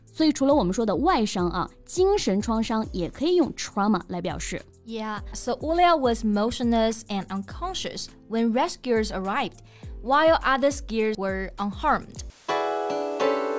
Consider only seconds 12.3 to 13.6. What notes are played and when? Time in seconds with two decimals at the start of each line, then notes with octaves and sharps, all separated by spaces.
12.48 E4 F#4 G#4 B4 D5
12.90 D4
13.20 C#4 D4 G4 A4 B4 C5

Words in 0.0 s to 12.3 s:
所以除了我们说的外伤啊，精神创伤也可以用 trauma 来表示。Yeah, so Ulia was motionless and unconscious when rescuers arrived, while other skiers were unharmed.